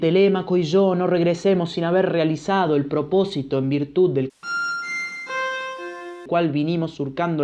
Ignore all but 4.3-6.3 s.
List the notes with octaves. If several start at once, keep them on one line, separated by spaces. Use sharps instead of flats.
F6
C7
C5
F4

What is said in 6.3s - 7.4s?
cual vinimos surcando